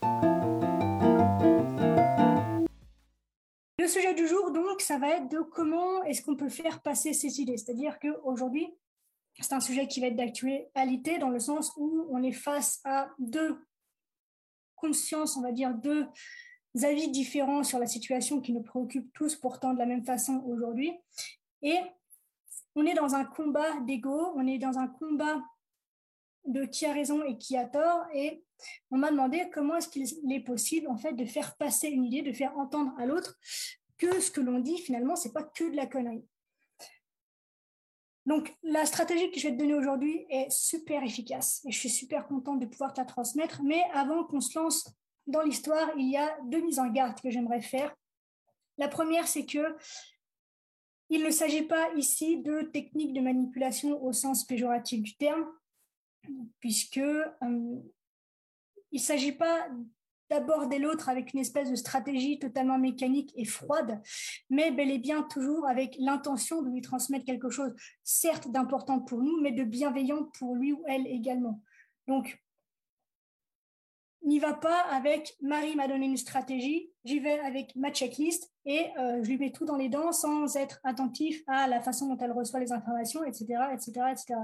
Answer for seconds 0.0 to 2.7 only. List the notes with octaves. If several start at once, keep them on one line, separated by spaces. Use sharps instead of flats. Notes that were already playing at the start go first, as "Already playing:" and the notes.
A#2 A5
F3 C4 E4
A#2
F3 C4 E4
G2 G5
F3 A#3 E4
G2 F5
F3 A#3 E4
C3
E3 A#3 D4
C3 F5
E3 A#3 D4
A2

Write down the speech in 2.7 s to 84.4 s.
Le sujet du jour, donc, ça va être de comment est-ce qu'on peut faire passer ces idées. C'est-à-dire qu'aujourd'hui, c'est un sujet qui va être d'actualité dans le sens où on est face à deux consciences, on va dire, deux avis différents sur la situation qui nous préoccupent tous pourtant de la même façon aujourd'hui. Et on est dans un combat d'ego, on est dans un combat de qui a raison et qui a tort. Et on m'a demandé comment est-ce qu'il est possible, en fait, de faire passer une idée, de faire entendre à l'autre que ce que l'on dit, finalement, c'est pas que de la connerie. Donc, la stratégie que je vais te donner aujourd'hui est super efficace et je suis super contente de pouvoir te la transmettre. Mais avant qu'on se lance dans l'histoire, il y a deux mises en garde que j'aimerais faire. La première, c'est que il ne s'agit pas ici de techniques de manipulation au sens péjoratif du terme puisque euh, il ne s'agit pas d'aborder l'autre avec une espèce de stratégie totalement mécanique et froide, mais bel et bien toujours avec l'intention de lui transmettre quelque chose, certes d'important pour nous, mais de bienveillant pour lui ou elle également. Donc, n'y va pas avec Marie m'a donné une stratégie, j'y vais avec ma checklist et euh, je lui mets tout dans les dents sans être attentif à la façon dont elle reçoit les informations, etc., etc., etc.